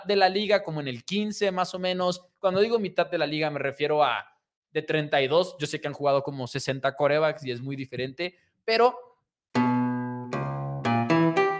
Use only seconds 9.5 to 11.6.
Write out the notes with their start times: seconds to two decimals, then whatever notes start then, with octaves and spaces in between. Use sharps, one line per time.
9.55 B2
10.33 C#2
10.85 A#2
11.10 E3
11.37 G4